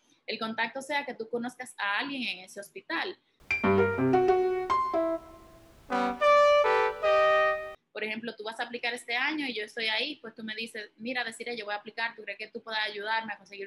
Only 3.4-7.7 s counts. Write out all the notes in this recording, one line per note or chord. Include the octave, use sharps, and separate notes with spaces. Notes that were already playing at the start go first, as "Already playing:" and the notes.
D7
G2
A#4
C3
F#4
F#4
C6
E4
G3 B3 C#4
D5
G4 A4 B4
G4 D#5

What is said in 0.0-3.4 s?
El contacto sea que tú conozcas a alguien en ese hospital